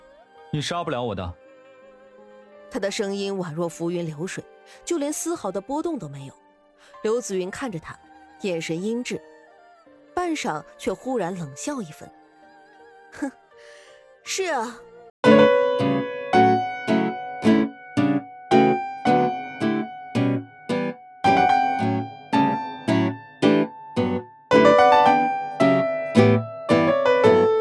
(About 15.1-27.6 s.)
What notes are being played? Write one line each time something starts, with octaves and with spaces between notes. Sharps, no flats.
F#2 D3 A3 D4 B4
C#5
B4
D2 C#3 G3
A2 F#3 A3 C#4 F#4 F#5
C#3 F#3 A3 C#4 E4
E2 D3 A3 C#4 E4
C#3 G3 D4
C#3 E3 A3 C#4 F#4 G5
D2 D3 F#3 B3 D4 F#5
D3 A3 E4 G4
B2 G3 C#4
E3 G3 B3
F#2 E3 G3 C#4 G4 G5
F#5
G5
A2 F#3 C#4
D2 C#3 G3 C#4 A5
A2 F#3 C#4 E4
E3 A3 D4 G4
G2 F#3 B3
F#2 D3 A3 E4 G4 B4
D5
F#5
A5
E3 B3 D4 G5
C#3 F#3 C#4 G4 E5
A2 E3 B3 E4 G4
G2 E3 B3 E4 D5
C#5
B4
G2 F#3 B3 E4 A4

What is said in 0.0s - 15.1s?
你杀不了我的。他的声音宛若浮云流水，就连丝毫的波动都没有。刘子云看着他，眼神阴鸷，半晌却忽然冷笑一分：“哼，是啊，